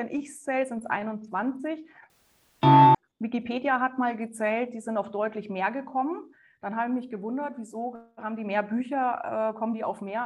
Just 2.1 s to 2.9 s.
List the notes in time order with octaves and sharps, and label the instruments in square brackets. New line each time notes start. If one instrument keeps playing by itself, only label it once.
[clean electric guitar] C#3 E4 [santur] F#4 D#5 A5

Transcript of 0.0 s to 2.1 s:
Wenn ich zähle, sind es 21.